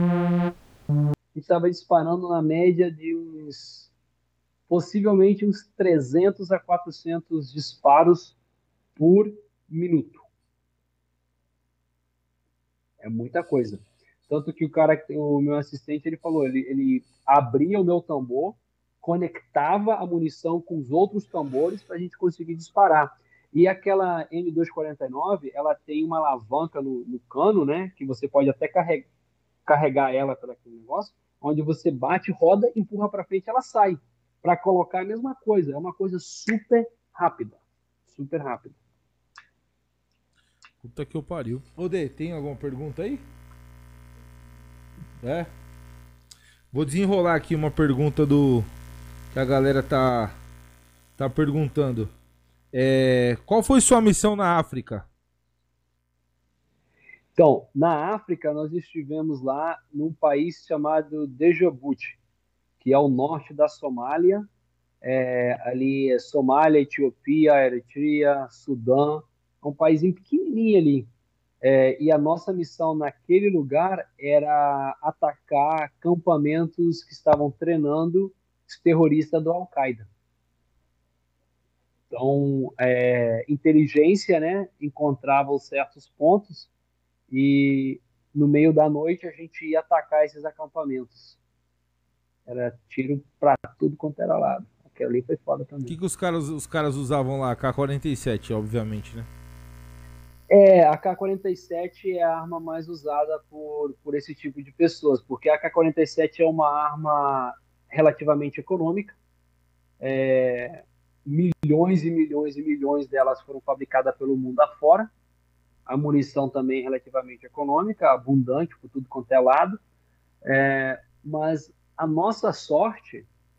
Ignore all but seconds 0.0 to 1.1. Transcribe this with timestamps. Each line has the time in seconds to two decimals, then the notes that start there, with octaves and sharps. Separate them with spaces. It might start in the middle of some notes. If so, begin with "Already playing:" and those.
Already playing: F3
0.89 D3